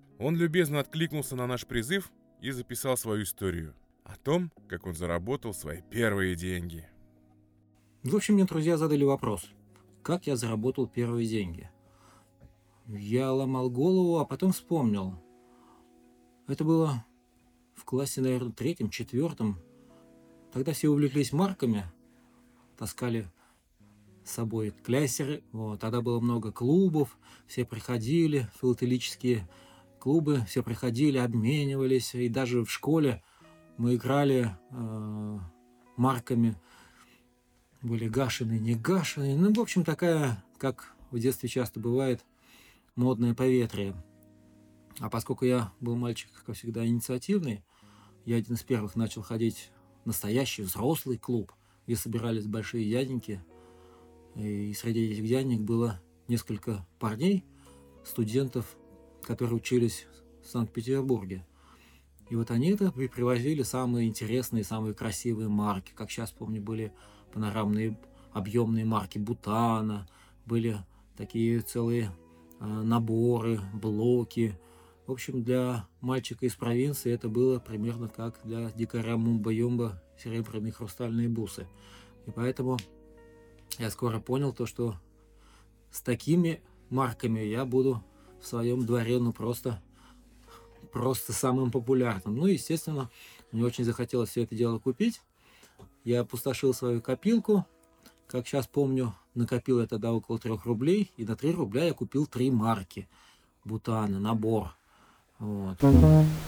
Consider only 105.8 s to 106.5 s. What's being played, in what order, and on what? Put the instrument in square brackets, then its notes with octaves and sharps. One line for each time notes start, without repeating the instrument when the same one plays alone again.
[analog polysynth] C#3
E2
D#3